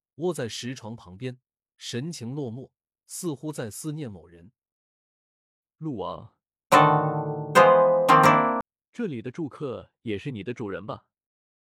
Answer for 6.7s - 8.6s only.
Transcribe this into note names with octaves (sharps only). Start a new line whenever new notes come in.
A2 D3 D#3 F#4 A4
E3 F3 G#3 B3 C5
D#3 F3 A#3 C4
A#3 D4 E4